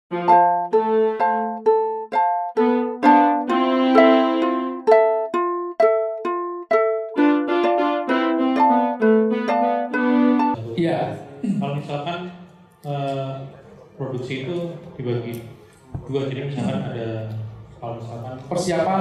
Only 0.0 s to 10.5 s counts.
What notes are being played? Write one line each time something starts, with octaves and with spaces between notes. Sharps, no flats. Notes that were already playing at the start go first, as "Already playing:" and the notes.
F3
C5 F5 A5
A3 A4
C5 F5 A5
A4
C5 F5 A5
B3 A4
B3 D4 C5 F5 A5
C4 E4 F4
A4 E5
F4
A4 E5
F4
A4 E5
F4
A4 E5
D4 F4 B4
D4 F4
D5 F5 A5
D4 F4
C4 E4 B4
C4
D5 F5 A5
B3
A3 B4
B3
D5 F5 A5
B3
B3 D4 B4
A5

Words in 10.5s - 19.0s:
satu. Iya. Kalau misalkan eh, produksi itu dibagi dua, jadi misalkan ada kalau misalkan Persiapan